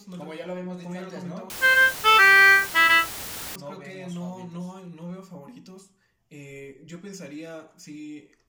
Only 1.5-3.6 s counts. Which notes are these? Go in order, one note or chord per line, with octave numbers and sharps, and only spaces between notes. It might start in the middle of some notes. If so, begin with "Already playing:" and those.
C5
C5
A4
G4
E4
E4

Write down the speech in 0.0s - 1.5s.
Como ya lo vemos dicho antes, ¿no?